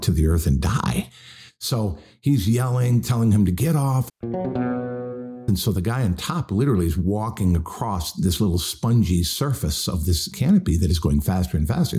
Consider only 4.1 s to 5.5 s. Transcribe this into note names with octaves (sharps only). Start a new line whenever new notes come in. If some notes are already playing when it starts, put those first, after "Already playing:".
A#2
F#3
C3
B2